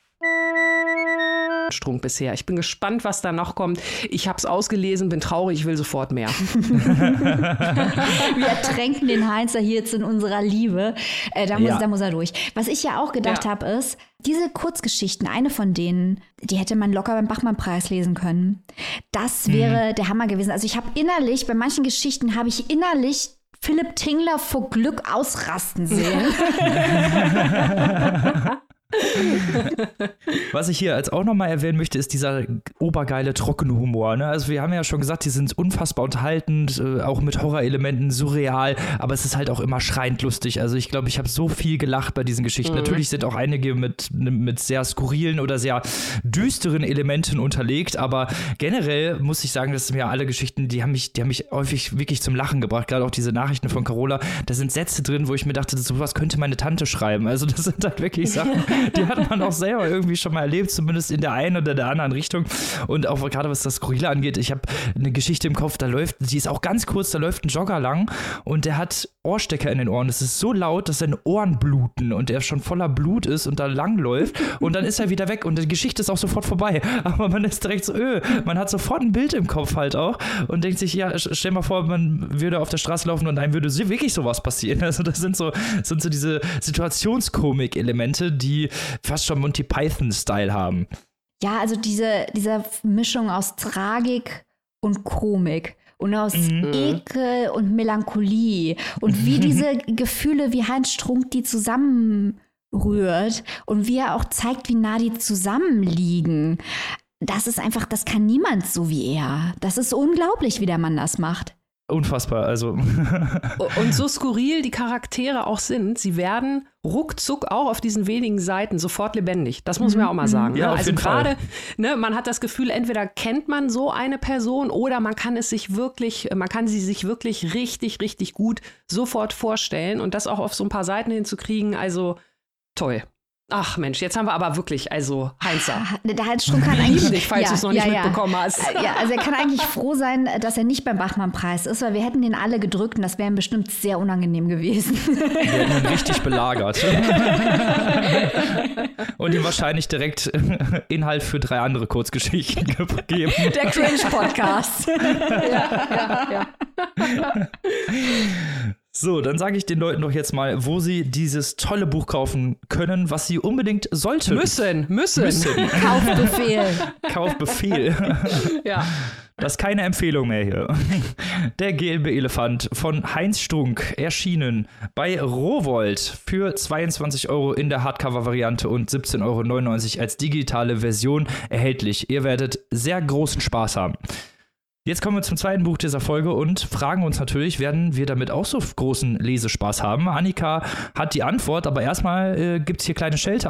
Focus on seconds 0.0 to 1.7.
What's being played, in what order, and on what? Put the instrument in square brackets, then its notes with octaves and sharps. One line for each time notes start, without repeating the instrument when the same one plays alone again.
[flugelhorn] E4 [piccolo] B6
[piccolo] B6
B6
C#7
B6
A#6
G6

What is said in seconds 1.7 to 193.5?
Strunk bisher. Ich bin gespannt, was da noch kommt. Ich habe es ausgelesen, bin traurig, ich will sofort mehr. Wir ertränken den Heinzer hier jetzt in unserer Liebe. Äh, da, muss, ja. da muss er durch. Was ich ja auch gedacht ja. habe, ist, diese Kurzgeschichten, eine von denen, die hätte man locker beim Bachmann-Preis lesen können. Das wäre mhm. der Hammer gewesen. Also ich habe innerlich, bei manchen Geschichten habe ich innerlich Philipp Tingler vor Glück ausrasten sehen. Was ich hier als auch nochmal erwähnen möchte, ist dieser obergeile trockene Humor. Ne? Also wir haben ja schon gesagt, die sind unfassbar unterhaltend, äh, auch mit Horrorelementen, surreal, aber es ist halt auch immer schreiend lustig. Also ich glaube, ich habe so viel gelacht bei diesen Geschichten. Mhm. Natürlich sind auch einige mit, mit sehr skurrilen oder sehr düsteren Elementen unterlegt, aber generell muss ich sagen, dass mir alle Geschichten, die haben mich, die haben mich häufig wirklich zum Lachen gebracht. Gerade auch diese Nachrichten von Carola, da sind Sätze drin, wo ich mir dachte, sowas könnte meine Tante schreiben. Also das sind halt wirklich Sachen, die hat man auch selber irgendwie schon mal erlebt, zumindest in der einen oder der anderen Richtung. Und auch gerade was das Skurrile angeht, ich habe eine Geschichte im Kopf, da läuft, die ist auch ganz kurz, da läuft ein Jogger lang und der hat Ohrstecker in den Ohren. Das ist so laut, dass seine Ohren bluten und er schon voller Blut ist und da lang läuft und dann ist er wieder weg und die Geschichte ist auch sofort vorbei. Aber man ist direkt so, öh, man hat sofort ein Bild im Kopf halt auch und denkt sich, ja, stell mal vor, man würde auf der Straße laufen und einem würde wirklich sowas passieren. Also das sind so, sind so diese Situationskomik-Elemente, die fast schon Monty Python-Style haben. Ja, also diese, diese Mischung aus Tragik und Komik und aus mhm. Ekel und Melancholie und wie diese Gefühle wie Heinz Strunk die zusammenrührt und wie er auch zeigt, wie nah die zusammenliegen. das ist einfach, das kann niemand so wie er. Das ist unglaublich, wie der Mann das macht. Unfassbar, also. Und so skurril die Charaktere auch sind, sie werden ruckzuck auch auf diesen wenigen Seiten sofort lebendig. Das muss man auch mal mhm. sagen. Ja, ne? Also gerade, ne, man hat das Gefühl, entweder kennt man so eine Person oder man kann es sich wirklich, man kann sie sich wirklich richtig, richtig gut sofort vorstellen und das auch auf so ein paar Seiten hinzukriegen. Also toll. Ach Mensch, jetzt haben wir aber wirklich, also Heinzer. Der Heinz Strunk kann eigentlich, dich, falls ja, du es noch nicht ja, mitbekommen hast. Äh, ja, also er kann eigentlich froh sein, dass er nicht beim Bachmann-Preis ist, weil wir hätten den alle gedrückt und das wäre ihm bestimmt sehr unangenehm gewesen. Wir hätten ihn richtig belagert. und ihm wahrscheinlich direkt Inhalt für drei andere Kurzgeschichten gegeben. Der Cringe-Podcast. ja, ja, ja. So, dann sage ich den Leuten doch jetzt mal, wo sie dieses tolle Buch kaufen können, was sie unbedingt sollten. Müssen, müssen. müssen. Kaufbefehl. Kaufbefehl. ja. Das ist keine Empfehlung mehr hier. Der gelbe Elefant von Heinz Strunk erschienen bei Rowold für 22 Euro in der Hardcover-Variante und 17,99 Euro als digitale Version erhältlich. Ihr werdet sehr großen Spaß haben. Jetzt kommen wir zum zweiten Buch dieser Folge und fragen uns natürlich, werden wir damit auch so großen Lesespaß haben? Annika hat die Antwort, aber erstmal äh, gibt es hier kleine Schelte.